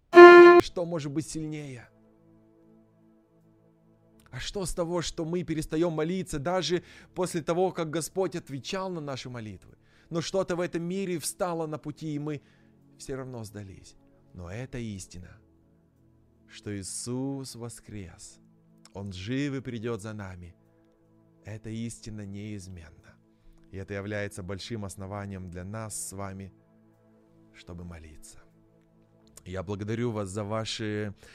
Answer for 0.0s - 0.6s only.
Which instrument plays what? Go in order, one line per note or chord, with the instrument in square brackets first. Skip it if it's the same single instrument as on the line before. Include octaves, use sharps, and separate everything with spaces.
[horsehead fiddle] F4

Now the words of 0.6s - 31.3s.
Что может быть сильнее? А что с того, что мы перестаем молиться даже после того, как Господь отвечал на наши молитвы? Но что-то в этом мире встало на пути, и мы все равно сдались. Но это истина, что Иисус воскрес– он жив и придет за нами. Это истина неизменна. И это является большим основанием для нас с вами, чтобы молиться. Я благодарю вас за ваши,